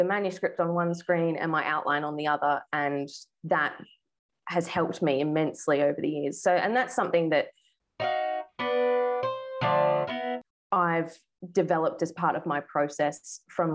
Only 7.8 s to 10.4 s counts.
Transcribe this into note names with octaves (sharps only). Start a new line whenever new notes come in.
D#4 F#4 F5
B3 D4 B4
C5
D3 F3 A3 D5
B3 E4 A#4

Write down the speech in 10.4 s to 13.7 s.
I've developed as part of my process from